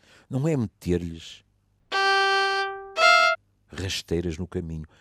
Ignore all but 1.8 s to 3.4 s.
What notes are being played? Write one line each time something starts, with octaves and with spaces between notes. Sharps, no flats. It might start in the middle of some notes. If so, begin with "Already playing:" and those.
G4
E5 F5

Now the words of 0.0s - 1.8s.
Não é meter-lhes